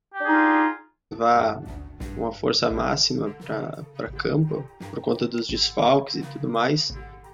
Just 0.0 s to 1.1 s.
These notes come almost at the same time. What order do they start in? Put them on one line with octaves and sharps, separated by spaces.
G4 D4 G#4 D#4 F4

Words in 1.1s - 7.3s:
vá uma força máxima para campo por conta dos desfalques e tudo mais,